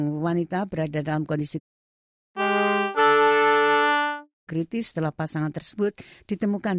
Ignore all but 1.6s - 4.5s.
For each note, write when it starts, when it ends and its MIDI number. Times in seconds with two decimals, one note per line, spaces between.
2.37 2.83 56
2.37 2.90 67
2.97 4.19 62
2.97 3.88 69